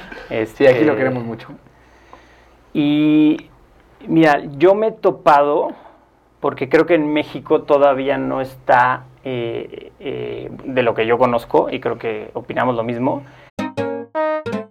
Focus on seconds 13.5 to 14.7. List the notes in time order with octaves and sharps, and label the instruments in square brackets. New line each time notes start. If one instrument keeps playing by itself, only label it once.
[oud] C4 D#4
A#3 C#4
[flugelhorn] D#4
[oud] A#3
A3 C4